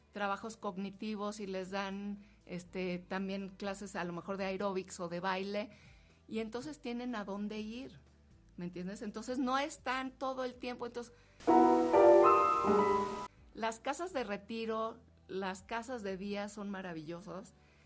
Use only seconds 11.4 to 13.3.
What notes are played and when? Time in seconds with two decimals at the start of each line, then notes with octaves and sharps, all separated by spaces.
11.47 B3 E4 F#4 A#5
11.93 F4 G4 A#4 D5 A5
12.22 C6 D#6 E6
12.64 G3 G#3
12.79 B5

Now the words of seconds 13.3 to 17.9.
las casas de retiro, las casas de día son maravillosas.